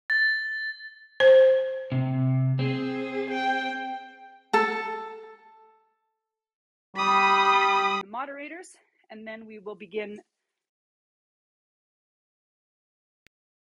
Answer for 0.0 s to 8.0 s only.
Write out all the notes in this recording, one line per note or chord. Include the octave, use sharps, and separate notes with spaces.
A6
C5
C3
C4 G#4
G5
A4 A5
G3 B5 D#6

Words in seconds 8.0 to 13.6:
the moderators, and then we will begin.